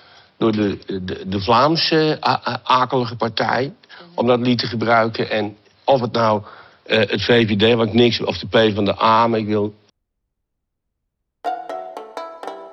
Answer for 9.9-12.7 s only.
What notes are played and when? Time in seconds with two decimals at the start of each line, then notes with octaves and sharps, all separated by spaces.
11.45 E3 F5 F#5
11.69 F#3 E5
11.97 A3
12.17 E4
12.43 G3 E4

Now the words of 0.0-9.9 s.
door de, de, de Vlaamse akelige partij. Om dat lied te gebruiken. En of het nou uh, het VVD, wat ik niks, of de P van de A, maar ik wil,